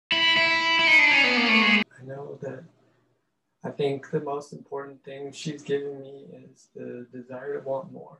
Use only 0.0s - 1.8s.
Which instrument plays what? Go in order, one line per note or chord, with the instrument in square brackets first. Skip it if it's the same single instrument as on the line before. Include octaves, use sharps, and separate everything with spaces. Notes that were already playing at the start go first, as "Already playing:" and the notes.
[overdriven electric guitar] E4
E4
E4
D#4
D4
C#4
B3
A#3
A3
G#3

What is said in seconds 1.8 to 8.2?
I know that I think the most important thing she's given me is the desire to want more